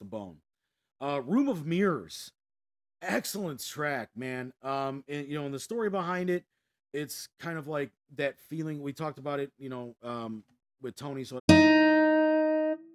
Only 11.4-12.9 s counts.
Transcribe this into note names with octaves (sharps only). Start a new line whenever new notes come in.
D#4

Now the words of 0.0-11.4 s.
the Bone. Uh, Room of Mirrors, excellent track, man. Um, and you know, and the story behind it, it's kind of like that feeling we talked about it, you know, um, with Tony. So I